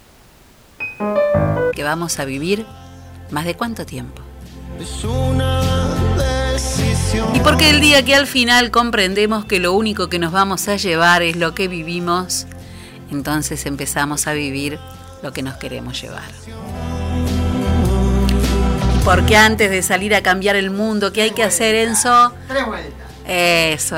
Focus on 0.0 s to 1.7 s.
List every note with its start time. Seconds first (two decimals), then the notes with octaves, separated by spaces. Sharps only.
0.80 D#7
1.00 G#3
1.16 D5
1.34 G#1
1.56 B4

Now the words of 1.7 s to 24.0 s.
que vamos a vivir más de cuánto tiempo. Es una. Y porque el día que al final comprendemos que lo único que nos vamos a llevar es lo que vivimos, entonces empezamos a vivir lo que nos queremos llevar. Porque antes de salir a cambiar el mundo, ¿qué hay que hacer, Enzo? Tres vueltas. Eso